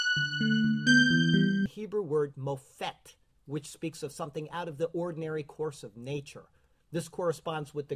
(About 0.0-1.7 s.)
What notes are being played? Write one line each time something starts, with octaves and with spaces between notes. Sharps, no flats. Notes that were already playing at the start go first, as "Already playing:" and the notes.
Already playing: F#6
D3
A3
D3
B3 G6
E3
G3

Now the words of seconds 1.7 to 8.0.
Hebrew word mofet, which speaks of something out of the ordinary course of nature. This corresponds with the